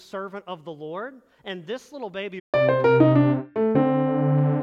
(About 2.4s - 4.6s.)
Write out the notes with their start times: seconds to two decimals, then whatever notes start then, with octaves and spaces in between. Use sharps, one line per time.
2.54 C3 D5
2.69 C5
2.84 A#4
3.00 D#4
3.15 D4
3.56 A3
3.75 D3 C4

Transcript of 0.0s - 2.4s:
servant of the Lord, and this little baby